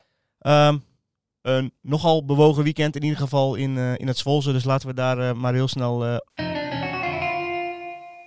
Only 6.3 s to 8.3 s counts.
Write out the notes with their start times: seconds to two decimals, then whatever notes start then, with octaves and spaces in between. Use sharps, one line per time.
6.39 F2 C3 F3 D#4
6.55 D4
6.71 E2 B2 C#4
6.83 F#4
6.93 F#4
7.03 F2 D3 F3 F4
7.13 E4
7.22 F4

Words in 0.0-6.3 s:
Um, een nogal bewogen weekend in ieder geval in, uh, in het Zwolse. Dus laten we daar uh, maar heel snel